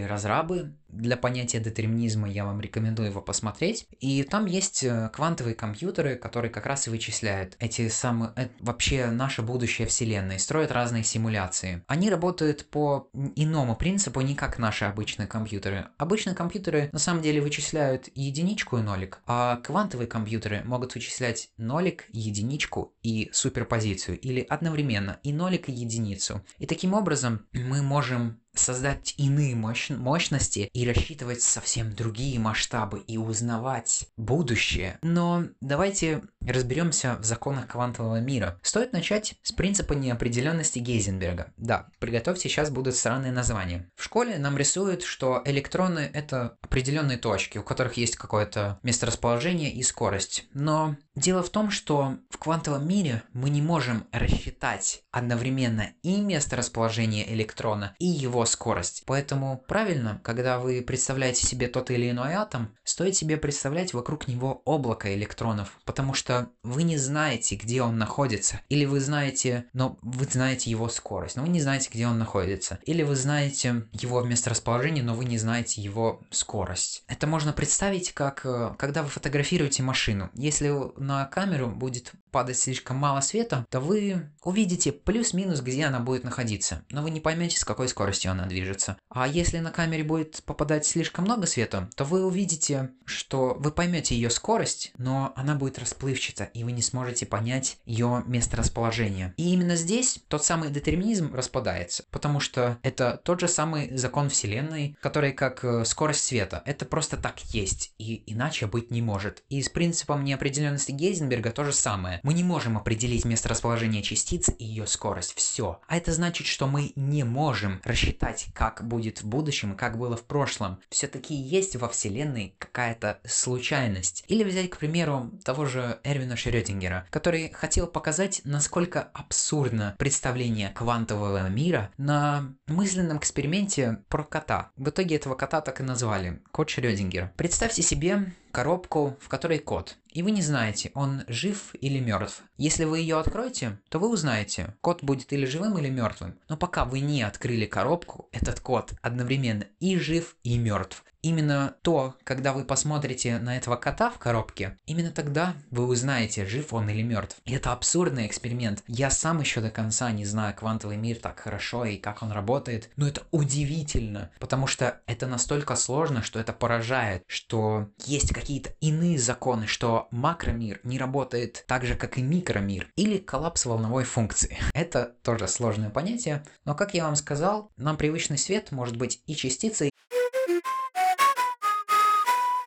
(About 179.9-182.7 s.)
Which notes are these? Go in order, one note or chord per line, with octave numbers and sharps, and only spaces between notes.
B4
C5
F4
C6
F#5
C#6
B5
D#6
D#6
B5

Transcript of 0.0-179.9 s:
Разрабы. Для понятия детерминизма я вам рекомендую его посмотреть. И там есть э, квантовые компьютеры, которые как раз и вычисляют эти самые, э, вообще наше будущее Вселенной, строят разные симуляции. Они работают по иному принципу, не как наши обычные компьютеры. Обычные компьютеры на самом деле вычисляют единичку и нолик, а квантовые компьютеры могут вычислять нолик, единичку и суперпозицию, или одновременно и нолик, и единицу. И таким образом мы можем создать иные мощ мощности и рассчитывать совсем другие масштабы и узнавать будущее. Но давайте разберемся в законах квантового мира. Стоит начать с принципа неопределенности Гейзенберга. Да, приготовьте, сейчас будут странные названия. В школе нам рисуют, что электроны— это определенные точки, у которых есть какое-то месторасположение и скорость. Но дело в том, что в квантовом мире мы не можем рассчитать одновременно и месторасположение электрона, и его скорость. Поэтому правильно, когда вы представляете себе тот или иной атом, стоит себе представлять вокруг него облако электронов, потому что вы не знаете, где он находится. Или вы знаете, но вы знаете его скорость, но вы не знаете, где он находится. Или вы знаете его месторасположение, но вы не знаете его скорость. Это можно представить как, э, когда вы фотографируете машину. Если на камеру будет падать слишком мало света, то вы увидите плюс-минус, где она будет находиться, но вы не поймете, с какой скоростью она движется. А если на камере будет попадать слишком много света, то вы увидите, что вы поймете ее скорость, но она будет расплывчата, и вы не сможете понять ее месторасположение. И именно здесь тот самый детерминизм распадается, потому что это тот же самый закон Вселенной, который как э, скорость света. Это просто так есть, и иначе быть не может. И с принципом неопределенности Гейзенберга то же самое. Мы не можем определить месторасположение частицы и ее скорость. Все. А это значит, что мы не можем рассчитать, как будет в будущем, как было в прошлом. Все-таки есть во Вселенной какая-то случайность. Или взять, к примеру, того же Эрвина Шрёдингера, который хотел показать, насколько абсурдно представление квантового мира на мысленном эксперименте про кота. В итоге этого кота так и назвали– кот Шрёдингера. Представьте себе коробку, в которой кот. И вы не знаете, он жив или мертв. Если вы ее откроете, то вы узнаете, кот будет или живым, или мертвым. Но пока вы не открыли коробку, этот кот одновременно и жив, и мертв. Именно то, когда вы посмотрите на этого кота в коробке, именно тогда вы узнаете, жив он или мертв. И это абсурдный эксперимент. Я сам еще до конца не знаю квантовый мир так хорошо и как он работает, но это удивительно, потому что это настолько сложно, что это поражает, что есть какие-то иные законы, что макромир не работает так же, как и микромир, или коллапс волновой функции. Это тоже сложное понятие, но как я вам сказал, нам привычный свет может быть и частицей,